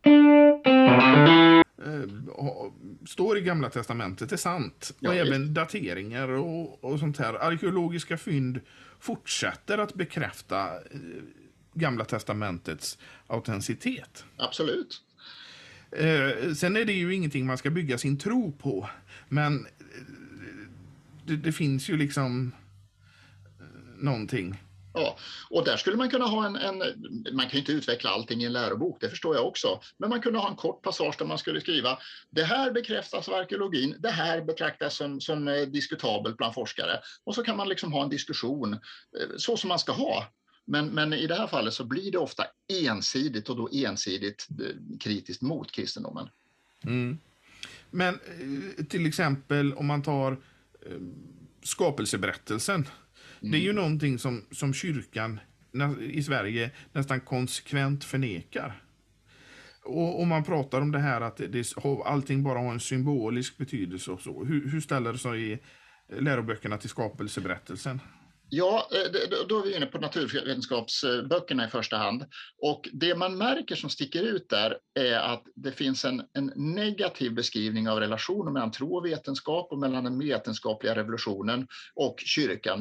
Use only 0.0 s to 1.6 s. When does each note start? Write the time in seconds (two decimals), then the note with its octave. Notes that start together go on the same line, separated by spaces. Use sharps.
0.06 D4
0.66 C4
0.88 B2
1.00 C3
1.13 D3
1.26 E3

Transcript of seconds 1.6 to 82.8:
eh, står i Gamla Testamentet är sant. Ja, och visst. även dateringar och, och sånt här. Arkeologiska fynd fortsätter att bekräfta eh, Gamla Testamentets autenticitet. Absolut. Eh, sen är det ju ingenting man ska bygga sin tro på. Men eh, det, det finns ju liksom eh, någonting. Ja, och där skulle man kunna ha en, en, man kan ju inte utveckla allting i en lärobok, det förstår jag också, men man kunde ha en kort passage där man skulle skriva det här bekräftas av arkeologin, det här betraktas som, som eh, diskutabelt bland forskare och så kan man liksom ha en diskussion eh, så som man ska ha. Men, men i det här fallet så blir det ofta ensidigt och då ensidigt eh, kritiskt mot kristendomen. Men eh, till exempel om man tar eh, skapelseberättelsen. Det är ju någonting som, som kyrkan i Sverige nästan konsekvent förnekar. Och om man pratar om det här att det, allting bara har en symbolisk betydelse och så. Hur, hur ställer det sig i läroböckerna till skapelseberättelsen? Ja, eh, då- är vi inne på naturvetenskapsböckerna i första hand. Och det man märker som sticker ut där är att det finns en, en negativ beskrivning av relationen mellan tro och vetenskap och mellan den vetenskapliga revolutionen och kyrkan.